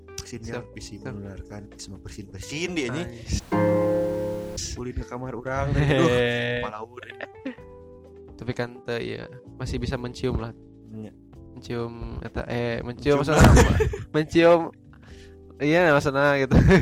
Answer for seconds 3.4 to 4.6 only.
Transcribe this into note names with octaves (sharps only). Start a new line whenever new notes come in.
G#2 F3 C5